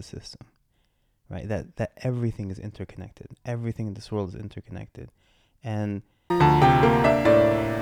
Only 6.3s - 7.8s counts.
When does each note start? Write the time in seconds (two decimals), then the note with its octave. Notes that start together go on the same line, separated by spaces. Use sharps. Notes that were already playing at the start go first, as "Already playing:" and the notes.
Already playing: F3 A#5
6.40 D2 A5
6.61 C3 G5
6.83 A#3
7.04 D4 E5
7.25 A2 D5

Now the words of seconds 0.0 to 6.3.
system, right? That that everything is interconnected. Everything in this world is interconnected, and